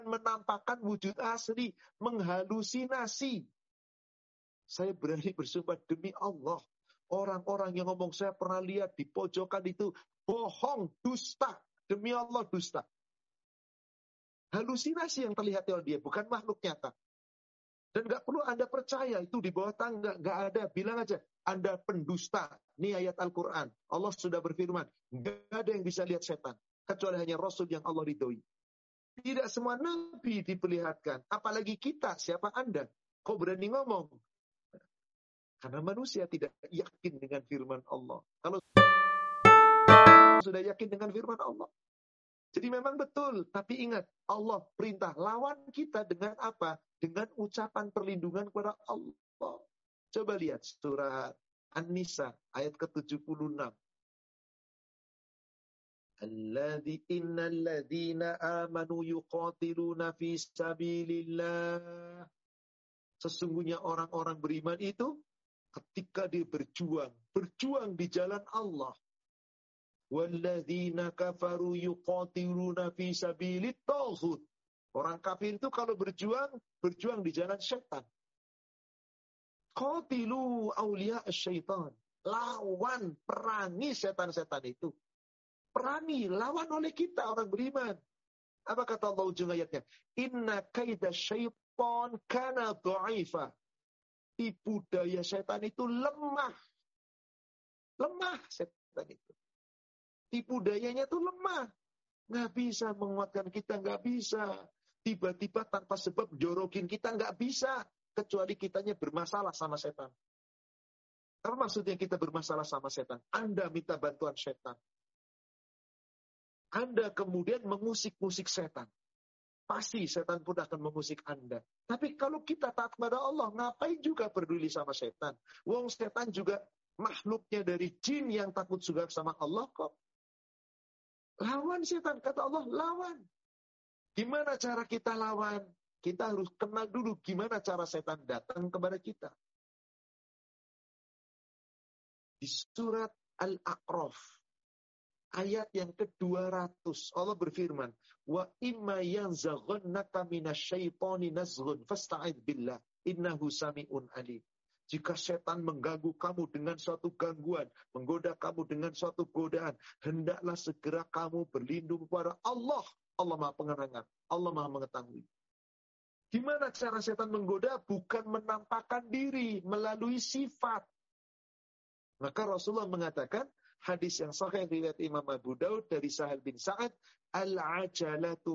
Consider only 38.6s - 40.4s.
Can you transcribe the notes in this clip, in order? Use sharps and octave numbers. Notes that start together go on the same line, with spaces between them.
D5
A4
A3 D5 D#5
E4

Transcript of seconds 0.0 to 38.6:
menampakkan wujud asli. Menghalusinasi. Saya berani bersumpah demi Allah. Orang-orang yang ngomong saya pernah lihat di pojokan itu. Bohong, dusta. Demi Allah dusta. Halusinasi yang terlihat oleh dia. Bukan makhluk nyata. Dan gak perlu Anda percaya itu di bawah tangga. Gak ada. Bilang aja. Anda pendusta. Ini ayat Al-Quran. Allah sudah berfirman. Gak ada yang bisa lihat setan. Kecuali hanya Rasul yang Allah ridhoi. Tidak semua Nabi diperlihatkan. Apalagi kita. Siapa Anda? Kok berani ngomong? Karena manusia tidak yakin dengan firman Allah. Kalau